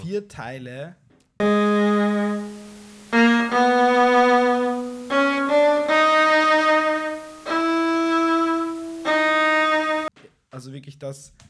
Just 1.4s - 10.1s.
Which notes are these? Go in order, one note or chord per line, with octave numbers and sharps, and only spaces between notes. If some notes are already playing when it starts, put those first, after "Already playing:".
Already playing: G#3
A#3
B3
C#4
D4
D#4
E4
D#4